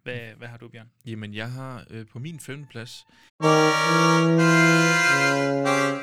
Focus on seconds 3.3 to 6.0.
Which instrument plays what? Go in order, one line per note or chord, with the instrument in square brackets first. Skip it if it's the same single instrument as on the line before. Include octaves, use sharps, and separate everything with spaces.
[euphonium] D#3 [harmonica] C#4 A#4 D5
[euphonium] E3
[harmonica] F4 B4 C5
[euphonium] C#3
[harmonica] C4 C#4 G4